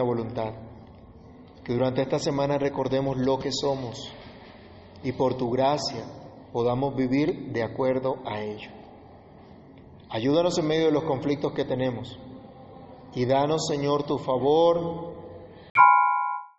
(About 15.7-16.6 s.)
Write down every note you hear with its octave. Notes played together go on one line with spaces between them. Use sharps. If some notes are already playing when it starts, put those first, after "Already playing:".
G#5 B5 C6 F6 C#7 D7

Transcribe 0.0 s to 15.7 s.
voluntad. Que durante esta semana recordemos lo que somos y por tu gracia podamos vivir de acuerdo a ello. Ayúdanos en medio de los conflictos que tenemos y danos, Señor, tu favor